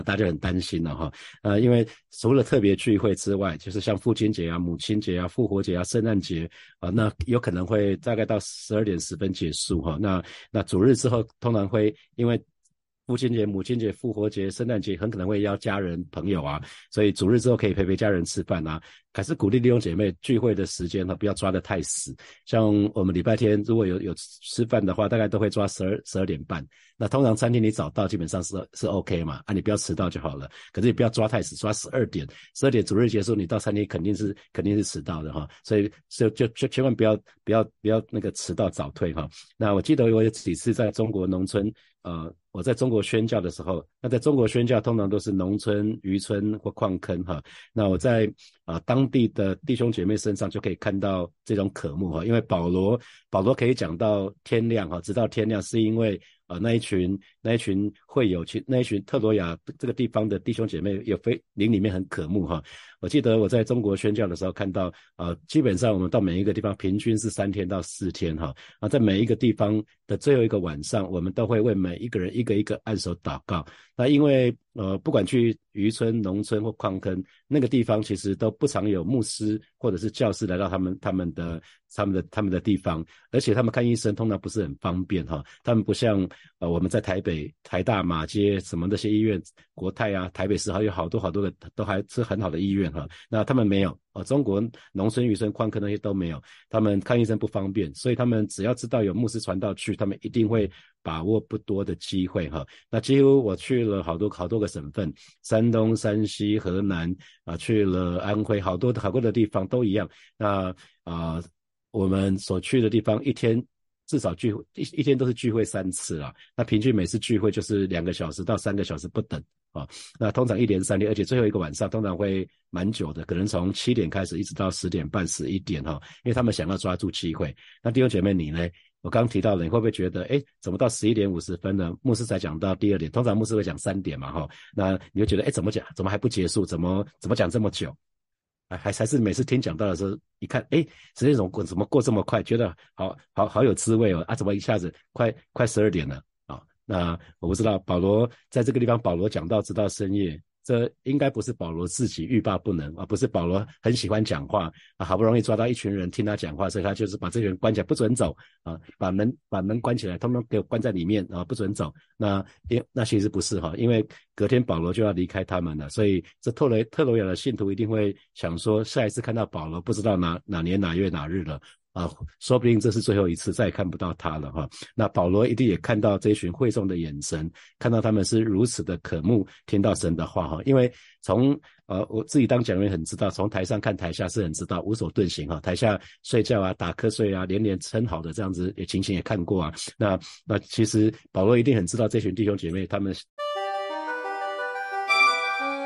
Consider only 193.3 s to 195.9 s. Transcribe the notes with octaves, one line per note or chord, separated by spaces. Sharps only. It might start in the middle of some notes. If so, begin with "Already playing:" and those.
D5
G4
D5
D#4
B4
G4
D5
B4
G5
G4
E5 D6
B4
G5
C#4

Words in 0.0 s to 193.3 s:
大家很担心了哈。呃，因为除了特别聚会之外，就是像父亲节啊、母亲节啊、复活节啊、圣诞节啊，那有可能会大概到十二点十分结束哈。那那主日之后通常会因为。父亲节、母亲节、复活节、圣诞节很可能会邀家人朋友啊，所以主日之后可以陪陪家人吃饭啊。还是鼓励弟兄姐妹聚会的时间哈，不要抓得太死。像我们礼拜天如果有有吃饭的话，大概都会抓十二十二点半。那通常餐厅你早到基本上是是 OK 嘛，啊你不要迟到就好了。可是你不要抓太死，抓十二点，十二点主日结束，你到餐厅肯定是肯定是迟到的哈。所以就就就千万不要不要不要那个迟到早退哈。那我记得我有几次在中国农村，呃。我在中国宣教的时候，那在中国宣教通常都是农村、渔村或矿坑哈。那我在啊当当地的弟兄姐妹身上就可以看到这种渴慕哈，因为保罗保罗可以讲到天亮哈，直到天亮，是因为。啊，那一群那一群会有其那一群特罗亚这个地方的弟兄姐妹也非灵里面很渴慕哈。我记得我在中国宣教的时候看到，啊，基本上我们到每一个地方平均是三天到四天哈。啊，在每一个地方的最后一个晚上，我们都会为每一个人一个一个按手祷告。那因为呃，不管去渔村、农村或矿坑，那个地方其实都不常有牧师或者是教师来到他们他们的他们的他们的地方，而且他们看医生通常不是很方便哈。他们不像呃我们在台北台大马街什么那些医院，国泰啊、台北市还有好多好多的都还是很好的医院哈。那他们没有。哦，中国农村、渔村、矿坑那些都没有，他们看医生不方便，所以他们只要知道有牧师传道去，他们一定会把握不多的机会哈。那几乎我去了好多好多个省份，山东、山西、河南啊，去了安徽，好多好多的地方都一样。那啊，我们所去的地方一天。至少聚会一一天都是聚会三次啦，那平均每次聚会就是两个小时到三个小时不等啊。那通常一连三天，而且最后一个晚上通常会蛮久的，可能从七点开始一直到十点半、十一点哈，因为他们想要抓住机会。那弟兄姐妹，你呢？我刚提到了，你会不会觉得，哎，怎么到十一点五十分呢？牧师才讲到第二点，通常牧师会讲三点嘛哈。那你就觉得，哎，怎么讲？怎么还不结束？怎么怎么讲这么久？还还是每次听讲到的时候，一看，哎，时间怎么过？怎么过这么快？觉得好好好有滋味哦！啊，怎么一下子快快十二点了啊？那我不知道，保罗在这个地方，保罗讲到直到深夜。这应该不是保罗自己欲罢不能啊，不是保罗很喜欢讲话啊，好不容易抓到一群人听他讲话，所以他就是把这些人关起来，不准走啊，把门把门关起来，他们给我关在里面啊，不准走。那因那其实不是哈，因为隔天保罗就要离开他们了，所以这特雷特罗亚的信徒一定会想说，下一次看到保罗，不知道哪哪年哪月哪日了。啊，说不定这是最后一次，再也看不到他了哈。那保罗一定也看到这群会众的眼神，看到他们是如此的渴慕听到神的话哈。因为从呃我自己当讲员很知道，从台上看台下是很知道无所遁形哈。台下睡觉啊、打瞌睡啊、连连称好的这样子也情形也看过啊。那那其实保罗一定很知道这群弟兄姐妹他们